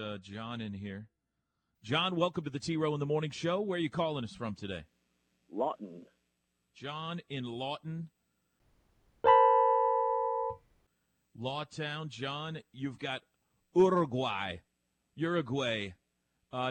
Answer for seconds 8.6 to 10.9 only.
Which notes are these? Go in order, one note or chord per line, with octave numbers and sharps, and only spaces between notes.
A#4 C5 A5 B5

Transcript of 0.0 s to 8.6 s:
uh, John in here. John, welcome to the T Row in the Morning Show. Where are you calling us from today? Lawton. John in Lawton,